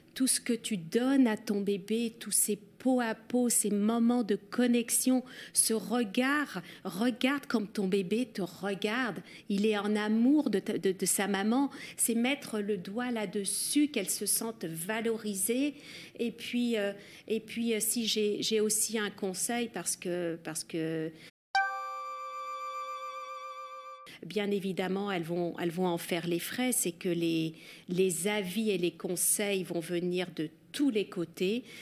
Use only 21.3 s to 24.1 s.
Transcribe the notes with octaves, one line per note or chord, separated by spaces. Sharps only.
C5 G5 D6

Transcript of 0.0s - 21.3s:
tout ce que tu donnes à ton bébé, tous ces peau à peau, ces moments de connexion, ce regard, regarde comme ton bébé te regarde, il est en amour de, sa maman, c'est mettre le doigt là-dessus, qu'elle se sente valorisée. Et puis, euh, et puis euh, si j'ai aussi un conseil, parce que, parce que